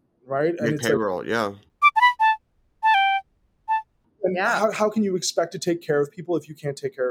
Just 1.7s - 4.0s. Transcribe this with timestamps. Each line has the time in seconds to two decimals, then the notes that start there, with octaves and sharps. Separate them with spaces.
1.82 D6
1.96 A5
2.01 B5
2.20 A5
2.83 A5
2.94 G5
3.68 A5